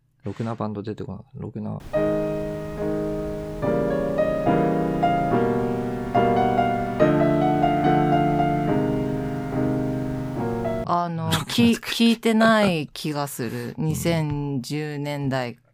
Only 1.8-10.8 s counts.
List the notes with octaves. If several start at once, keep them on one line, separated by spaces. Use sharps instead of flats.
D#3 G#3 D#5
D#3 G#3
C#3 E3 G3 A#3 D5
C#5
D#5
C#3 E3 G3 A#3 F5
F5
B2 G3 A#3
B2 G3 A#3 F5
F#5
F5
D3 F3 A3 D#5
E5
F#5
F5
D3 F3 A3 F#5
F5
F5
C3 D#3 G#3
C3 D#3 G#3
A#2 F#3 A#3
E5